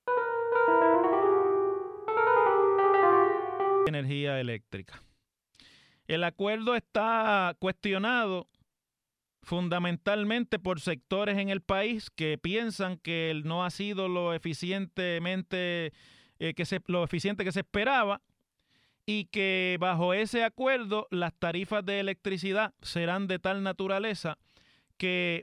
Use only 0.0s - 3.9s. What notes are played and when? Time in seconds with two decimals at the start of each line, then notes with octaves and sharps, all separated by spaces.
0.08 B4
0.17 A#4
0.52 B4
0.55 A#4
0.68 E4
0.81 E4
0.94 F4
1.04 F#4
1.13 G4
1.22 G#4
2.08 A4
2.17 A#4
2.27 B4
2.36 G#4
2.46 G4
2.78 G4
2.84 G#4
2.94 G4
3.03 F4
3.13 F#4
3.60 G4